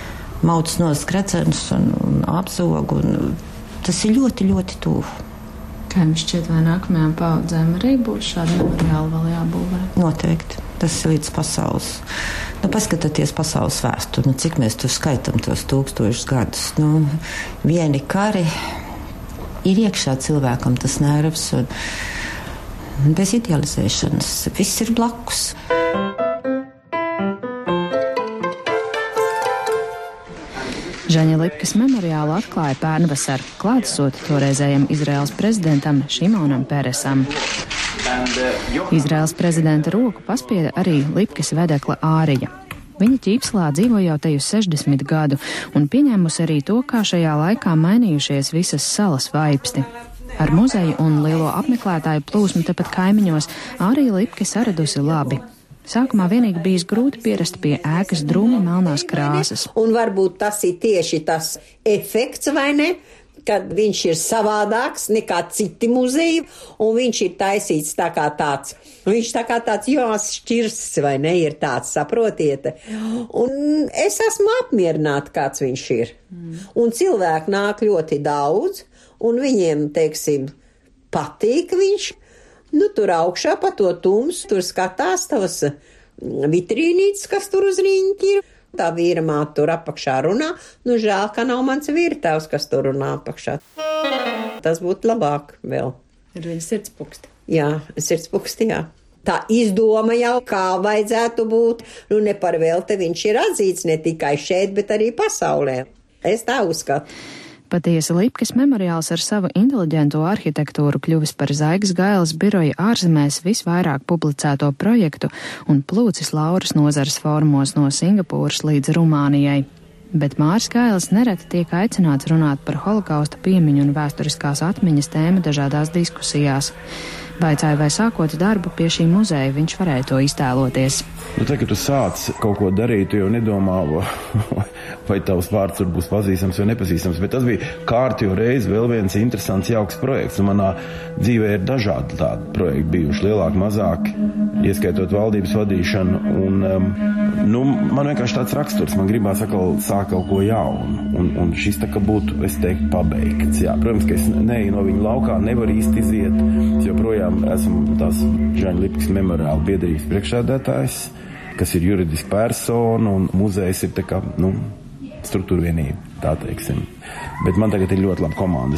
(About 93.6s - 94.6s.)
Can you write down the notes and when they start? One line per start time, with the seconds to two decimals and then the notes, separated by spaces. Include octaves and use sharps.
93.78 D#4
94.04 C#4
94.11 C4
94.18 B3
94.26 A#3
94.33 A3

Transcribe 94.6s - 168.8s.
Tas būtu labāk vēl. Ir viņa sirdspuksti. Jā, sirdspuksti, jā tā izdoma jau, kā vajadzētu būt. Nu, ne par velti viņš ir atzīts ne tikai šeit, bet arī pasaulē. Es tā uzskatu. Patiesi Lipkas memoriāls ar savu inteliģento arhitektūru kļuvis par Zaigas Gailes biroja ārzemēs visvairāk publicēto projektu un plūcis Lauras nozares formos no Singapūras līdz Rumānijai. Bet Māris Gailis nereti tiek aicināts runāt par holokausta piemiņu un vēsturiskās atmiņas tēmu dažādās diskusijās. Vaicāja, vai sākot darbu pie šī muzeja, viņš varēja to iztēloties. Nu, tā, kad tu sāc kaut ko darīt, tu jau nedomā, vai tavs vārds tur būs pazīstams vai nepazīstams. Bet tas bija kārtīgi reiz vēl viens interesants, jauks projekts. Un manā dzīvē ir dažādi tādi projekti bijuši, lielāki, mazāki, ieskaitot valdības vadīšanu. Un, um, nu, man vienkārši tāds raksturs, man gribās atkal sākt kaut ko jaunu. Un, un šis tā kā būtu, es teiktu, pabeigts. Jā, protams, ka es neju no viņa laukā, nevaru īsti iziet. Es joprojām esmu tās Žaņa Lipkas memoriāla biedrības priekšsēdētājs, kas ir juridiska persona un muzejs ir tā kā, nu, struktūra vienība, tā teiksim. Bet man tagad ir ļoti laba komanda.